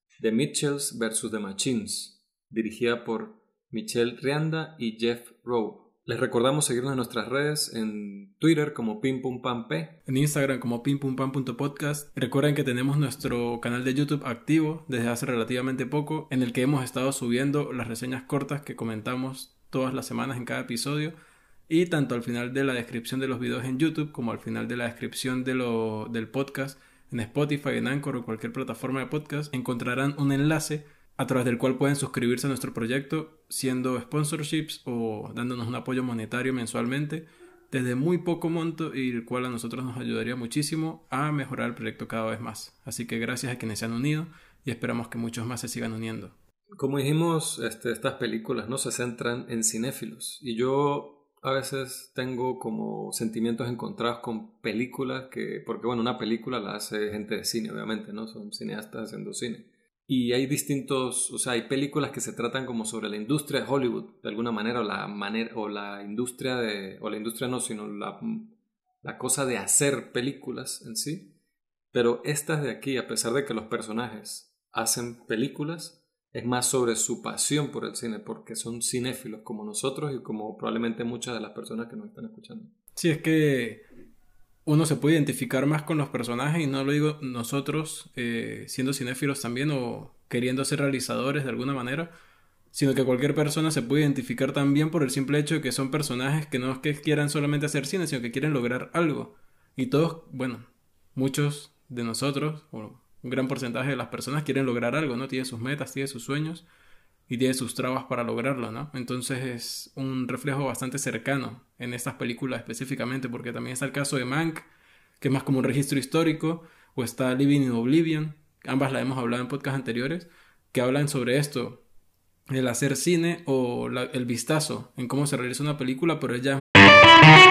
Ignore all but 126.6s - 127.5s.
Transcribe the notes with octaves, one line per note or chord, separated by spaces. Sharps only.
G2
D5
E4
D#3
F#4